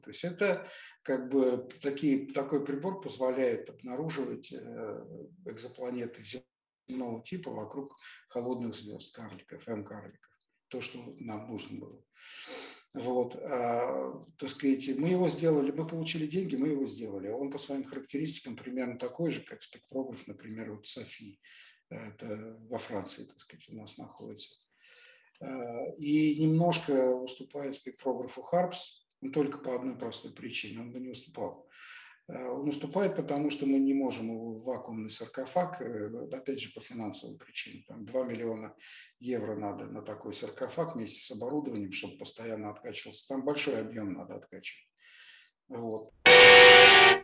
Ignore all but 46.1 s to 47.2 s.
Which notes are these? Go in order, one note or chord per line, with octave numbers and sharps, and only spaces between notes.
D3 F#3 A#3 F#4 G4 B4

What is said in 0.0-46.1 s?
То есть это как бы такие, такой прибор позволяет обнаруживать э, экзопланеты земного типа вокруг холодных звезд, карликов, М-карликов. То, что нам нужно было. Вот, а, так сказать, мы его сделали, мы получили деньги, мы его сделали. Он по своим характеристикам примерно такой же, как спектрограф, например, вот Софи. Это во Франции, так сказать, у нас находится. А, и немножко уступает спектрографу Харпс, но только по одной простой причине. Он бы не уступал. Э, он уступает, потому что мы не можем его в вакуумный саркофаг, э, опять же, по финансовым причинам. Там 2 миллиона евро надо на такой саркофаг вместе с оборудованием, чтобы постоянно откачивался. Там большой объем надо откачивать. Вот.